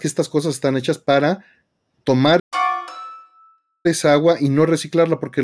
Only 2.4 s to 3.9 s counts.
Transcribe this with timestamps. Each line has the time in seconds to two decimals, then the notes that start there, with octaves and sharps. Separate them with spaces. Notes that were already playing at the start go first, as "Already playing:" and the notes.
2.53 F4 F#5 C#6 D6
2.88 E6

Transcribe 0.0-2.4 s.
que estas cosas están hechas para tomar